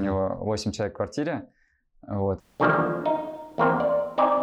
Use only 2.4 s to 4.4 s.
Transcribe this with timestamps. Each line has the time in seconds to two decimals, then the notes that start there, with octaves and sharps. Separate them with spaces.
2.60 E2 D3 D#3 F3 G3 A#3
3.06 D#4
3.58 E2 A#3 C4 C5
3.80 D5
4.18 C4 D#4 D5 G#5